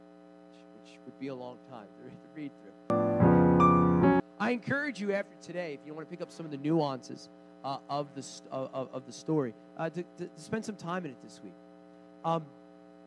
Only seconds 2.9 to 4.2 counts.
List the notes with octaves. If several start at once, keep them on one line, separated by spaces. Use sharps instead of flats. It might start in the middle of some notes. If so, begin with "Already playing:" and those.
Already playing: A2 F3 B3 D4 D6
F2 C#3 F3 B3
D6
F#3 C#4